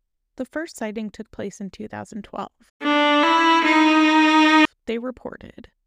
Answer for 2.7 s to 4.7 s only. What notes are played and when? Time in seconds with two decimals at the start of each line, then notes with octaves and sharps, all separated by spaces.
2.83 D4
3.23 E4
3.65 D#4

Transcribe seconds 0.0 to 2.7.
The first sighting took place in 2012.